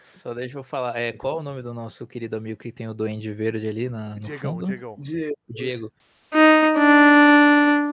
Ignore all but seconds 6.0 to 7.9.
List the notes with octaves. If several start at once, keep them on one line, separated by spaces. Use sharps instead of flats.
D#4
D4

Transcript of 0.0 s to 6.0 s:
Só deixa eu falar. É, qual é o nome do nosso querido amigo que tem o Duende Verde ali na, no Diegão, fundo? Diegão. De, Diego.